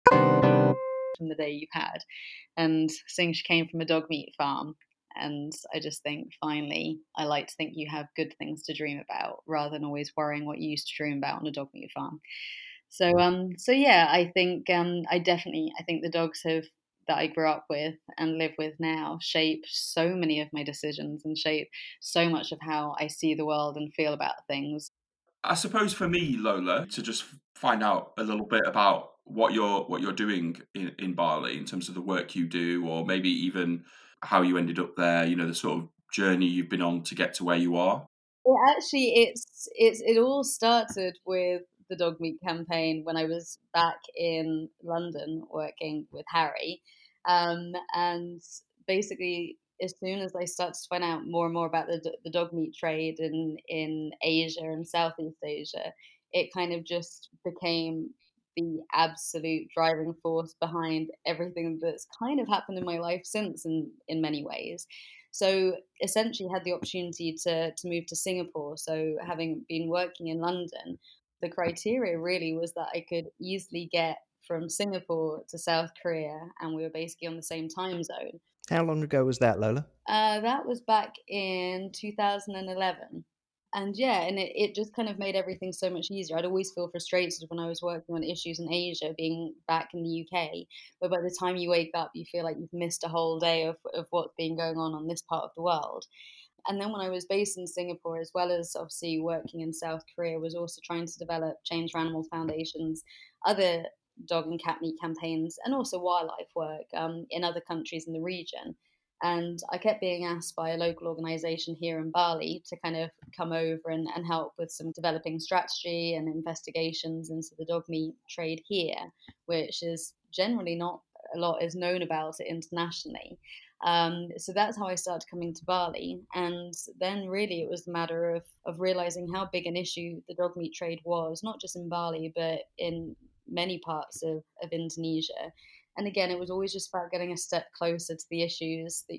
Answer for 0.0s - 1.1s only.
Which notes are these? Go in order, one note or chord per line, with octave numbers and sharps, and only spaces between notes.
B4
C3 D#3 G3 B3 D4 C5
C3 D#3 G3 B3 D4